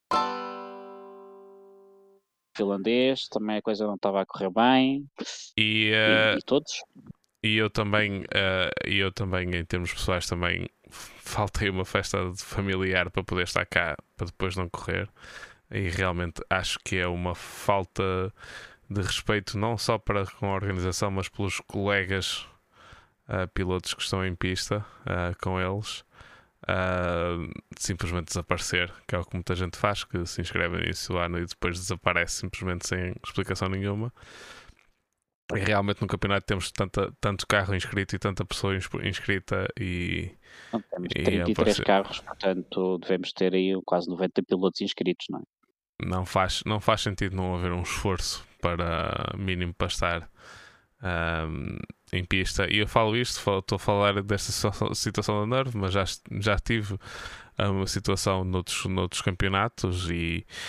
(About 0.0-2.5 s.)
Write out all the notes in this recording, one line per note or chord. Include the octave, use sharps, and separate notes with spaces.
G3 B3 A5 C6 E6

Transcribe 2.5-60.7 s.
finlandês, também a coisa não estava a correr bem. E, uh, e, e todos. E eu também, uh, eu também, em termos pessoais, também faltei uma festa familiar para poder estar cá, para depois não correr. E realmente acho que é uma falta de respeito não só para com a organização, mas pelos colegas uh, pilotos que estão em pista uh, com eles. Uh, simplesmente desaparecer, que é o que muita gente faz, que se inscreve do ano e depois desaparece simplesmente sem explicação nenhuma. E realmente no campeonato temos tanta, tanto carro inscrito e tanta pessoa inscrita e. Não, temos 33 e carros, portanto devemos ter aí quase 90 pilotos inscritos, não é? Não faz, não faz sentido não haver um esforço para mínimo para estar um, em pista. E eu falo isto, estou a falar desta situação da Nerve, mas já, já tive uma situação noutros, noutros campeonatos e,